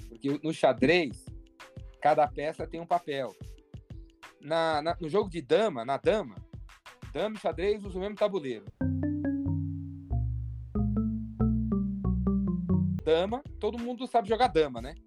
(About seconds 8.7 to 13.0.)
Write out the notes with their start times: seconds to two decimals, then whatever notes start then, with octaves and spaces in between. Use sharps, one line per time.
8.81 F#2 D#3 C4
9.03 D4
9.25 C#4
9.46 F#2 D#3
10.11 C2 A#2
10.75 C2 A#2 G#3
10.97 A3
11.40 C2 B2 A3
11.72 G3
12.04 C2 B2 F#3
12.27 G3
12.48 F3
12.69 F#2 D#3 F#3